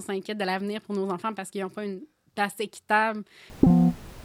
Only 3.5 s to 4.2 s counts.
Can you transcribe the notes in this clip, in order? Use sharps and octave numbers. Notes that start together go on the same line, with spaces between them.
F3 B3 C4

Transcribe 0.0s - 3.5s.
On s'inquiète de l'avenir pour nos enfants parce qu'ils n'ont pas une place équitable